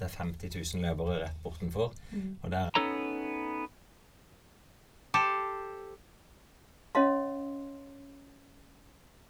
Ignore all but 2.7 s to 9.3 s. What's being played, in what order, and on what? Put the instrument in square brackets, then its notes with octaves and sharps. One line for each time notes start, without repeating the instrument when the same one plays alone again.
[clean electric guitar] B3 C#4 D#4 A4 C#5 A#5
[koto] G4 A4 C5
[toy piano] C#4 C#5 D#5 F5 C6